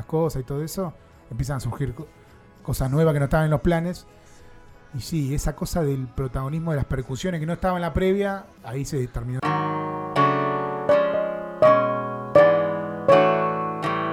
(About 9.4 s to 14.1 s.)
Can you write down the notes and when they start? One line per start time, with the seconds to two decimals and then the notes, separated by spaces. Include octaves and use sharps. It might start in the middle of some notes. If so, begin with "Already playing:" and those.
9.42 G#2 D#3 F#3
10.16 C#3 F#3 A3 D4
10.89 F3 G#3 C#4 D5
11.14 D#5
11.62 B2 G#3 C#4 D#5
12.35 G#2 E3 G#3 B3 D5
13.08 A2 E3 A3 D4 F#4 C#5
13.82 A2 E3 G3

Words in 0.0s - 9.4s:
cosas y todo eso, empiezan a surgir co- cosas nuevas que no estaban en los planes. Y sí, esa cosa del protagonismo de las percusiones que no estaba en la previa, ahí se terminó